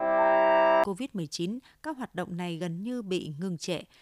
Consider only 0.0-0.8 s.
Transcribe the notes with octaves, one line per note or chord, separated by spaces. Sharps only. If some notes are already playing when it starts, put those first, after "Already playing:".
Already playing: G3 C4 E4 G4
A#5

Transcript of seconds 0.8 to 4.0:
COVID-19, các hoạt động này gần như bị ngừng trệ.